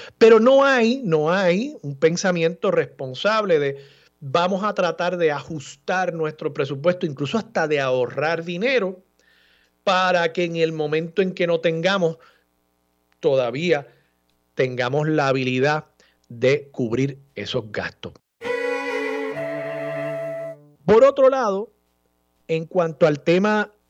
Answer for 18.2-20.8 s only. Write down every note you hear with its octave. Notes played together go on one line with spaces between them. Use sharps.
C#4 A#4 B4
A4
D3 E5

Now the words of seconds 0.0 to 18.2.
Pero no hay, no hay un pensamiento responsable de vamos a tratar de ajustar nuestro presupuesto, incluso hasta de ahorrar dinero, para que en el momento en que no tengamos todavía tengamos la habilidad de cubrir esos gastos.